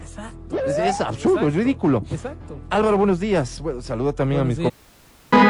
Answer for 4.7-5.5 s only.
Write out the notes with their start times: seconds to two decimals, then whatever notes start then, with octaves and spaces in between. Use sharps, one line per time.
5.32 G#3 B3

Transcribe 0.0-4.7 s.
Exacto. Es, es absurdo, es ridículo. Exacto. Álvaro, buenos días. Bueno, saluda también Buenos a mis días.